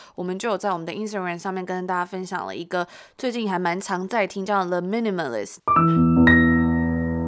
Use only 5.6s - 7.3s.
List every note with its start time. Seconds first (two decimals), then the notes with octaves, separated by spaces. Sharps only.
5.68 D6
5.76 E3 E6
5.96 E2
6.16 E2
6.27 A#6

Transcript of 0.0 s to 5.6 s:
我们就有在我们的 Instagram 上面跟大家分享了一个 最近还蛮常在听叫 The Minimalist。